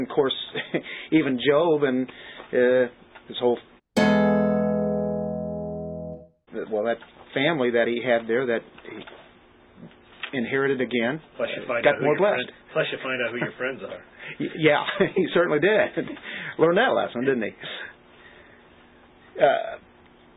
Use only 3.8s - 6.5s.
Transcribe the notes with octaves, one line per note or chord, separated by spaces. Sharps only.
E2 G#3 A4 F#5